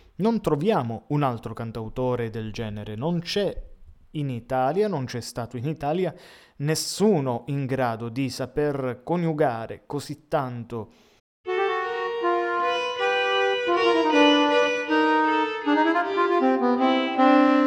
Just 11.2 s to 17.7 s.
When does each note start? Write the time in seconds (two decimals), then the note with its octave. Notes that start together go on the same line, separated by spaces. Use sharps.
11.47 F#4 A4
11.57 G4
11.68 F#4
11.86 A#4
12.23 F4
12.61 B4
12.99 G4 B4
13.68 F4
13.75 F#4 A#4
13.85 F4
13.94 E4
14.04 D#4
14.13 D4 B4
14.51 B4
14.90 D#4 A#4
15.27 A4
15.65 D4 G#4
15.76 D#4
15.85 E4
15.94 F4
16.04 G4
16.17 F4
16.29 F4
16.42 C4
16.61 B3
16.79 C4 E4
17.18 C4 D4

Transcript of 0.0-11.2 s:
non troviamo un altro cantautore del genere, non c'è in Italia, non c'è stato in Italia nessuno in grado di saper coniugare così tanto